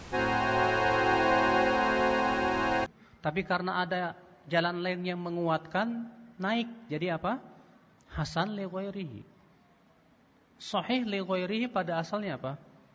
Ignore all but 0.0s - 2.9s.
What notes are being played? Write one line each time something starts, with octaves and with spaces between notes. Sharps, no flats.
A2 C4 F#4 C5 G#5 A#5